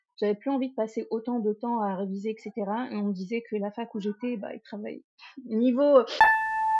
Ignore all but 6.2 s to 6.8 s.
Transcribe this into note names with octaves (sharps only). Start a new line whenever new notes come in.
A5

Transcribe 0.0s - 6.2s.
j'avais plus envie de passer autant de temps à réviser, etc. Et on me disait que la fac où j'étais, bah, il travaillait. Niveau,